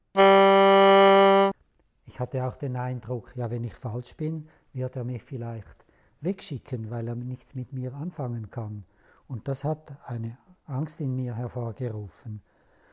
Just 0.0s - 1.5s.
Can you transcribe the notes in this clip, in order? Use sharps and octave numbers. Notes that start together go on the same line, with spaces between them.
G3